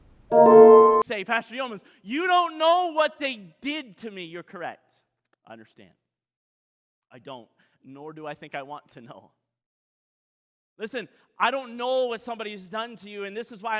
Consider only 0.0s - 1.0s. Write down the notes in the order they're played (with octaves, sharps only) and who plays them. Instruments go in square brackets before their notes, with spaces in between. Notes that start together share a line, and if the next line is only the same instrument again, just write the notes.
[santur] A#3 [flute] D#5
[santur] A4 [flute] C6